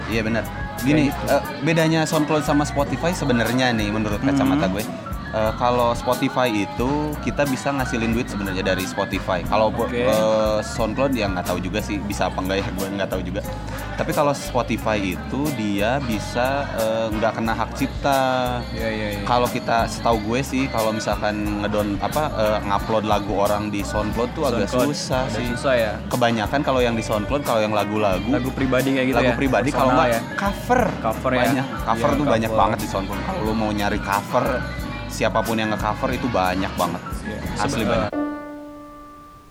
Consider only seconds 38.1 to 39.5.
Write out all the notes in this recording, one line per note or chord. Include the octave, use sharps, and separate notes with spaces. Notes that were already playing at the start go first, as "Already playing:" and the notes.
D4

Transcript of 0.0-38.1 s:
Iya benar. Gini, gitu. eh, bedanya SoundCloud sama Spotify sebenarnya nih menurut Hmm. kacamata gue. Eh, kalau Spotify itu kita bisa ngasilin duit sebenarnya dari Spotify. Kalau bu- Oke. eh, SoundCloud ya nggak tahu juga sih bisa apa enggak ya gue nggak tahu juga. Tapi kalau Spotify itu dia bisa eh, nggak kena hak cipta. Iya iya iya. Kalau kita setahu gue sih kalau misalkan ngedon apa eh, ngupload lagu orang di SoundCloud tuh agak SoundCloud susah agak sih. Susah ya. Kebanyakan kalau yang di SoundCloud kalau yang lagu-lagu Lagu pribadi kayak gitu lagu ya. pribadi kalau nggak cover Cover ya. banyak cover Iya, tuh banyak cover. banget di SoundCloud kalau lu mau nyari cover siapa pun yang nge-cover itu banyak banget Iya. asli Sebe- banyak